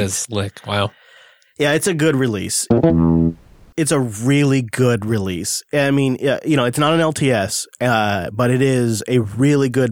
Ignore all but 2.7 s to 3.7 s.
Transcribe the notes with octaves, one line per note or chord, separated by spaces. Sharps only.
A#2
C3
E3
E2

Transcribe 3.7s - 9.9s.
It's a really good release. I mean, you know, it's not an LTS, uh, but it is a really good